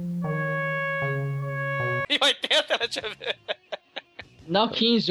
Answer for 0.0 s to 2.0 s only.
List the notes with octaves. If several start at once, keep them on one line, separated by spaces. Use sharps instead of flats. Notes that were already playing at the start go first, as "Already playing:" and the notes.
Already playing: F3
D#3 C#5
C#3
C#5
B2